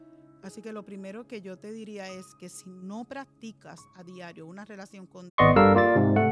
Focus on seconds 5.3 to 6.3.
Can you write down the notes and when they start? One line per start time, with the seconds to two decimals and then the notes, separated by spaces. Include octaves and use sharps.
5.38 G#1 B3 D5 D#5 C6 C#6
5.56 G2 G3 A4 A#4 F5 E6
5.75 A#3 F4 D5 A6
5.95 G#2 C3
6.16 A3 F#5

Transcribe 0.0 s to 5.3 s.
Así que lo primero que yo te diría es que si no practicas a diario una relación con